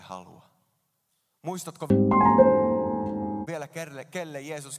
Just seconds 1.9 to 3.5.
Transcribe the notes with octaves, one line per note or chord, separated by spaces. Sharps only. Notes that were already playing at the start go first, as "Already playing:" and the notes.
Already playing: G#2 G3 C4
C6
G#5
A#5
C5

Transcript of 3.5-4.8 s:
vielä, kelle, kelle Jeesus